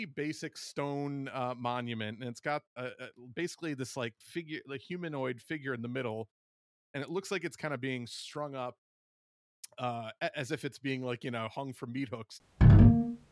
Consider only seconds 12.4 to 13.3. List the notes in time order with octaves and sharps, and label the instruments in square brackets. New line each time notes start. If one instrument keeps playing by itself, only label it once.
[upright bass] A#2
G#2
A#3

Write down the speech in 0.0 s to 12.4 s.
basic stone uh, monument and it's got a, a, basically this like figure the humanoid figure in the middle and it looks like it's kind of being strung up uh as if it's being like you know hung from meat hooks